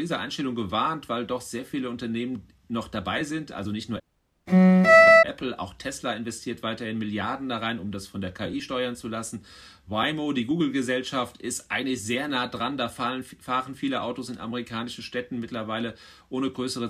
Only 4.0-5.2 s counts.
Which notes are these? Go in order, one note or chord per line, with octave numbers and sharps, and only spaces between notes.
F#3
E5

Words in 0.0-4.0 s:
dieser Einstellung gewarnt, weil doch sehr viele Unternehmen noch dabei sind. Also nicht nur